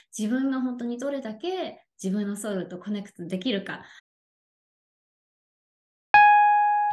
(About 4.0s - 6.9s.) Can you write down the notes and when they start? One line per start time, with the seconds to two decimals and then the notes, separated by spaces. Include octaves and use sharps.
6.14 G#5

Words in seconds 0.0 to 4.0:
自分が本当にどれだけ自分のソウルとコネクトできるか。